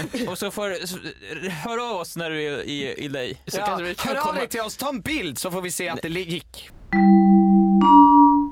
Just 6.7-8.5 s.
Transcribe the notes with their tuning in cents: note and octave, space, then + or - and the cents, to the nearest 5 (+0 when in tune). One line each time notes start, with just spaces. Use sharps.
G3 -10 E4 +0
D4 -30 A#5 +35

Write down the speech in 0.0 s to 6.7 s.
nu och så får så, hör av oss när du är i, i LA. Så ja, vi kan hör av komma- dig till oss, ta en bild så får vi se att det gick.